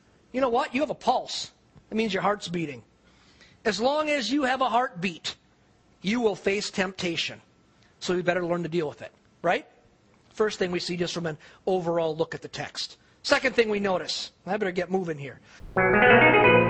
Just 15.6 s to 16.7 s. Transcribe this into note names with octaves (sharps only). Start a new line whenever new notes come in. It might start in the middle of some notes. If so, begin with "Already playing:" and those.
B2 F#3
G#3
B3
B2 A#3
D#4
G#4
A#2 F3 B4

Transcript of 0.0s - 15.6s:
You know what? You have a pulse. It means your heart's beating. As long as you have a heartbeat, you will face temptation. So you better learn to deal with it. Right? First thing we see just from an overall look at the text. Second thing we notice, I better get moving here.